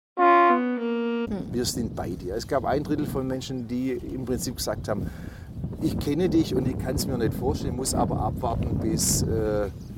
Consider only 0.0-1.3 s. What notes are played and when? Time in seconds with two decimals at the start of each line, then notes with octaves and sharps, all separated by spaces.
0.19 C#4 F4
0.49 B3
0.79 A#3